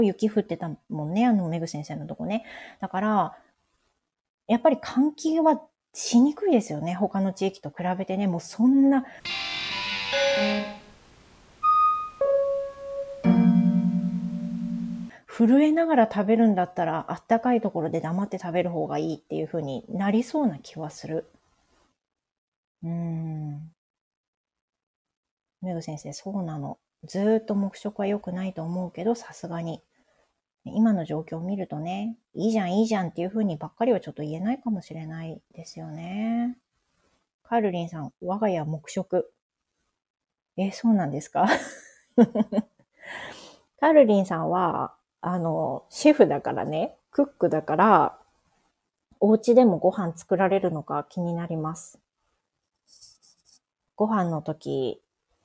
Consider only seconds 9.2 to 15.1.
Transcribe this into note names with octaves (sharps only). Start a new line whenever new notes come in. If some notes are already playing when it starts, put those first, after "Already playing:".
F4 G4
D4 B4
C4 D4 C#5 G#5 F#6
G#3
D#6
C#5
F3 F#3 A#3 D5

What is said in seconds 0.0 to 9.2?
雪降ってたもんね、あの、メグ先生のとこね。だから、やっぱり換気はしにくいですよね。他の地域と比べてね、もうそんな